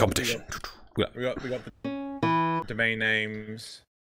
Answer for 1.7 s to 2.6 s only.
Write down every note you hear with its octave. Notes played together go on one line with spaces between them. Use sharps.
C#4
E3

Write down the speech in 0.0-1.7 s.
competition. we got we got the